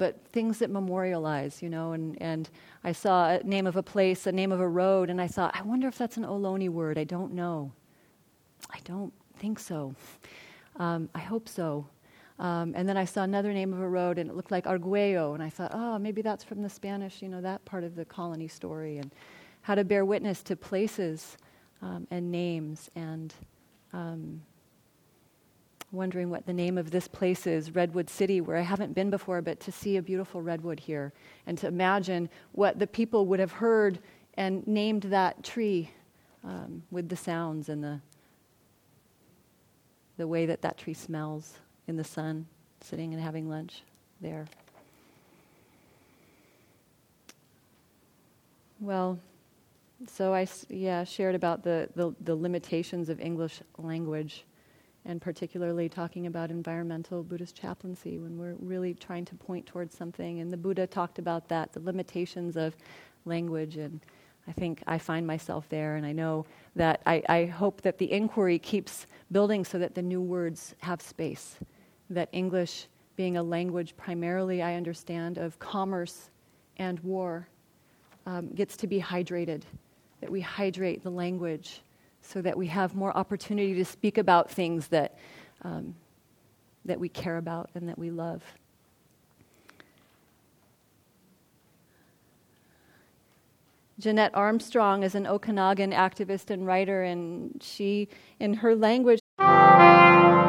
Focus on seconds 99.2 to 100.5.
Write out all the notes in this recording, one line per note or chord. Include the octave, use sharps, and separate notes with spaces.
G2 D3 F3 C4 G4
F4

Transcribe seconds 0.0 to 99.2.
but things that memorialize, you know. And, and I saw a name of a place, a name of a road, and I thought, I wonder if that's an Ohlone word. I don't know. I don't think so. Um, I hope so. Um, and then I saw another name of a road, and it looked like Arguello, and I thought, oh, maybe that's from the Spanish, you know, that part of the colony story, and how to bear witness to places um, and names, and um, wondering what the name of this place is, Redwood City, where I haven't been before, but to see a beautiful redwood here, and to imagine what the people would have heard and named that tree um, with the sounds and the the way that that tree smells in the sun, sitting and having lunch there. Well, so I yeah shared about the, the, the limitations of English language, and particularly talking about environmental Buddhist chaplaincy when we're really trying to point towards something. And the Buddha talked about that, the limitations of language and I think I find myself there, and I know that I, I, hope that the inquiry keeps building so that the new words have space. That English, being a language primarily, I understand, of commerce and war, um, gets to be hydrated. That we hydrate the language so that we have more opportunity to speak about things that, um, that we care about and that we love. Jeannette Armstrong is an Okanagan activist and writer, and she, in her language,